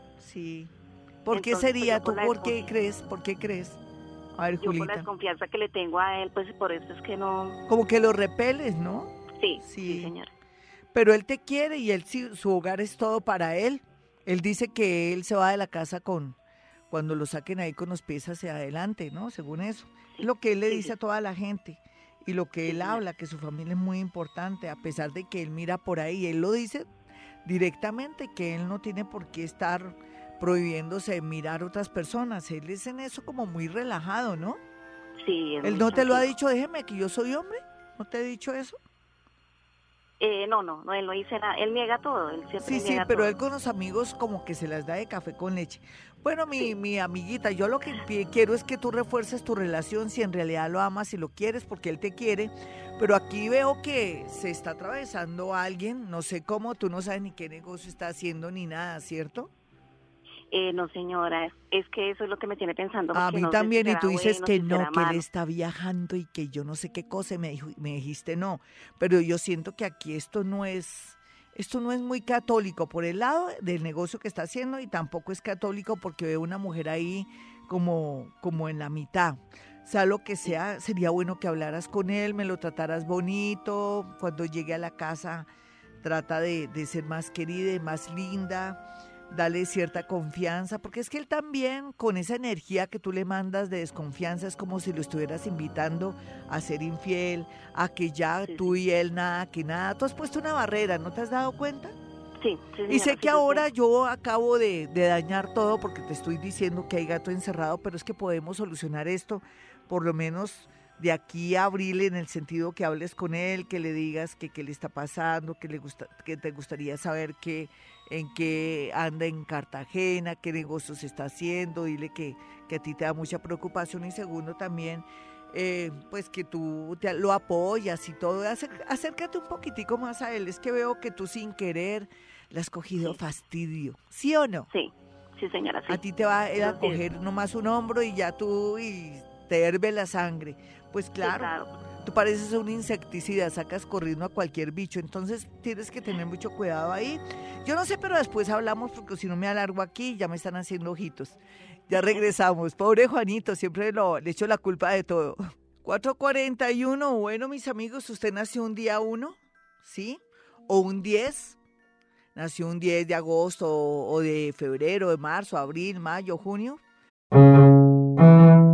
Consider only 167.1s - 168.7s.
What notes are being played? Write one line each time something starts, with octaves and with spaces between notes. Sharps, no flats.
C#3
E3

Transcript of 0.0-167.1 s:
Sí. ¿Por qué sería? ¿Tú por qué crees? ¿Por qué crees? A ver, Yo por la desconfianza que le tengo a él, pues por eso es que no... Como que lo repeles, ¿no? Sí, sí, señora. Pero él te quiere y él su hogar es todo para él. Él dice que él se va de la casa con cuando lo saquen ahí con los pies hacia adelante, ¿no? Según eso. Es lo que él le dice a toda la gente y lo que él habla, que su familia es muy importante, a pesar de que él mira por ahí, él lo dice directamente, que él no tiene por qué estar prohibiéndose mirar a otras personas. Él es en eso como muy relajado, ¿no? Sí. Él no te lo ha dicho, déjeme que yo soy hombre, ¿no te he dicho eso? Eh, no, no, no, él no dice nada, él niega todo, él siempre Sí, sí, pero él con los amigos como que se las da de café con leche. Bueno, mi, mi amiguita, yo lo que quiero es que tú refuerces tu relación si en realidad lo amas y lo quieres porque él te quiere, pero aquí veo que se está atravesando alguien, no sé cómo, tú no sabes ni qué negocio está haciendo ni nada, ¿cierto? Eh, no, señora, es que eso es lo que me tiene pensando. A mí también, y tú dices que no, que él está viajando y que yo no sé qué cosa, me, dijo, me dijiste no, pero yo siento que aquí esto no es, esto no es muy católico por el lado del negocio que está haciendo y tampoco es católico porque veo una mujer ahí como, como en la mitad. Sea lo que sea, sería bueno que hablaras con él, me lo trataras bonito, cuando llegue a la casa trata de, de ser más querida y más linda dale cierta confianza, porque es que él también, con esa energía que tú le mandas de desconfianza, es como si lo estuvieras invitando a ser infiel, a que ya tú y él nada, que nada. Tú has puesto una barrera, ¿no te has dado cuenta? Sí, y sé que ahora yo acabo de, de dañar todo porque te estoy diciendo que hay gato encerrado, pero es que podemos solucionar esto, por lo menos de aquí a abril en el sentido que hables con él, que le digas que qué le está pasando, que le gusta, que te gustaría saber qué, en qué anda en Cartagena, qué negocios está haciendo, dile que, que a ti te da mucha preocupación y segundo también eh, pues que tú te, lo apoyas y todo, acércate un poquitico más a él, es que veo que tú sin querer le has cogido fastidio, ¿sí o no? Sí, sí señora. A ti te va a, a coger nomás un hombro y ya tú y te herve la sangre. Pues claro, tú pareces un insecticida, sacas corriendo a cualquier bicho, entonces tienes que tener mucho cuidado ahí. Yo no sé, pero después hablamos porque si no me alargo aquí ya me están haciendo ojitos. Ya regresamos. Pobre Juanito, siempre le echo la culpa de todo. 441, bueno mis amigos, ¿usted nació un día 1? ¿Sí? ¿O un 10? ¿Nació un 10 de agosto o de febrero, de marzo, abril, mayo, junio?